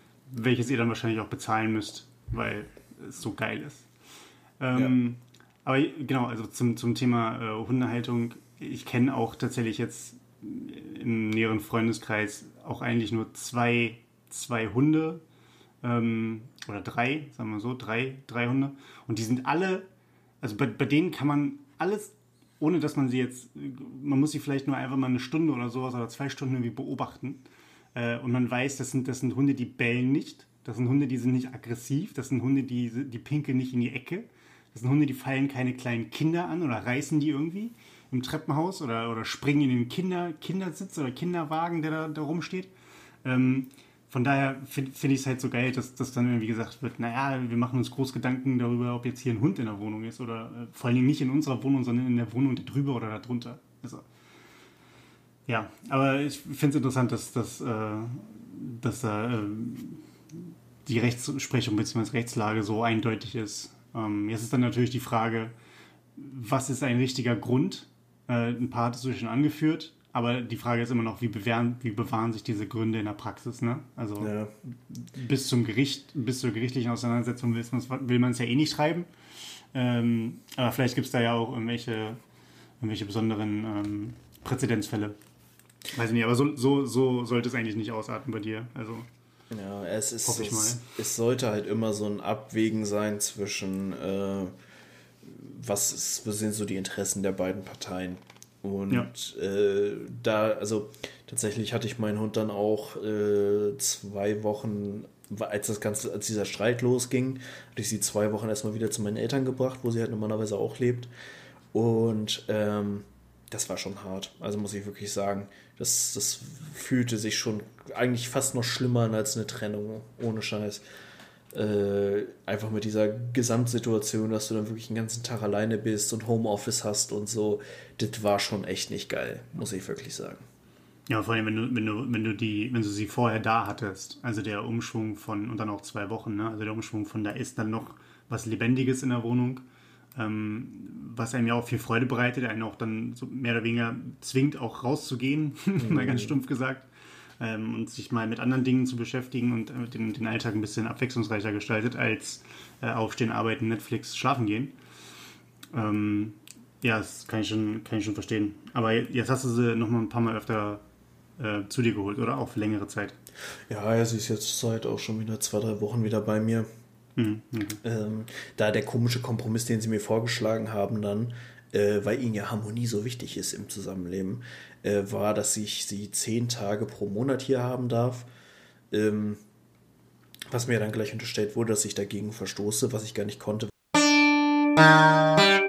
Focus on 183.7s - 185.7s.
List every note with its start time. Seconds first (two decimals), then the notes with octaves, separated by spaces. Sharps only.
183.94 D4
184.77 D#3
185.37 G3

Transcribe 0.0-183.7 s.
welches ihr dann wahrscheinlich auch bezahlen müsst, weil es so geil ist. Ähm, ja. Aber genau, also zum, zum Thema äh, Hundehaltung, ich kenne auch tatsächlich jetzt im näheren Freundeskreis auch eigentlich nur zwei, zwei Hunde ähm, oder drei, sagen wir so, drei, drei Hunde. Und die sind alle, also bei, bei denen kann man alles, ohne dass man sie jetzt, man muss sie vielleicht nur einfach mal eine Stunde oder sowas oder zwei Stunden irgendwie beobachten. Äh, und man weiß, das sind, das sind Hunde, die bellen nicht. Das sind Hunde, die sind nicht aggressiv. Das sind Hunde, die, die pinkeln nicht in die Ecke. Das sind Hunde, die fallen keine kleinen Kinder an oder reißen die irgendwie im Treppenhaus oder, oder springen in den Kinder, Kindersitz oder Kinderwagen, der da, da rumsteht. Ähm, von daher finde find ich es halt so geil, dass, dass dann irgendwie gesagt wird, naja, wir machen uns groß Gedanken darüber, ob jetzt hier ein Hund in der Wohnung ist oder äh, vor allen Dingen nicht in unserer Wohnung, sondern in der Wohnung drüber oder darunter. Also, ja, aber ich finde es interessant, dass, dass, äh, dass da äh, die Rechtsprechung bzw. Rechtslage so eindeutig ist. Ähm, jetzt ist dann natürlich die Frage, was ist ein richtiger Grund? Äh, ein paar hat es schon angeführt, aber die Frage ist immer noch, wie bewahren, wie bewahren sich diese Gründe in der Praxis? Ne? Also ja. bis zum Gericht, bis zur gerichtlichen Auseinandersetzung will man es ja eh nicht schreiben. Ähm, aber vielleicht gibt es da ja auch irgendwelche, irgendwelche besonderen ähm, Präzedenzfälle. Weiß ich nicht, aber so, so, so sollte es eigentlich nicht ausarten bei dir. Also ja, es ist. Es, es, sollte halt immer so ein Abwägen sein zwischen, äh, was, ist, was sind so die Interessen der beiden Parteien. Und ja. äh, da, also tatsächlich hatte ich meinen Hund dann auch äh, zwei Wochen, als das Ganze, als dieser Streit losging, hatte ich sie zwei Wochen erstmal wieder zu meinen Eltern gebracht, wo sie halt normalerweise auch lebt. Und ähm, das war schon hart. Also muss ich wirklich sagen, das, das fühlte sich schon eigentlich fast noch schlimmer an als eine Trennung, ohne Scheiß. Äh, einfach mit dieser Gesamtsituation, dass du dann wirklich den ganzen Tag alleine bist und Homeoffice hast und so, das war schon echt nicht geil, muss ich wirklich sagen. Ja, vor allem, wenn du, wenn du, wenn du die, wenn du sie vorher da hattest, also der Umschwung von, und dann auch zwei Wochen, ne? Also der Umschwung von da ist dann noch was Lebendiges in der Wohnung ähm, was einem ja auch viel Freude bereitet, einen auch dann so mehr oder weniger zwingt, auch rauszugehen, mhm. mal ganz stumpf gesagt, ähm, und sich mal mit anderen Dingen zu beschäftigen und äh, den, den Alltag ein bisschen abwechslungsreicher gestaltet, als äh, aufstehen, arbeiten, Netflix, schlafen gehen. Ähm, ja, das kann ich, schon, kann ich schon verstehen. Aber jetzt hast du sie noch mal ein paar Mal öfter äh, zu dir geholt, oder? Auch für längere Zeit. Ja, sie ist jetzt seit auch schon wieder zwei, drei Wochen wieder bei mir. Mhm. Ähm, da der komische Kompromiss, den sie mir vorgeschlagen haben, dann, äh, weil ihnen ja Harmonie so wichtig ist im Zusammenleben, äh, war, dass ich sie zehn Tage pro Monat hier haben darf. Ähm, was mir dann gleich unterstellt wurde, dass ich dagegen verstoße, was ich gar nicht konnte,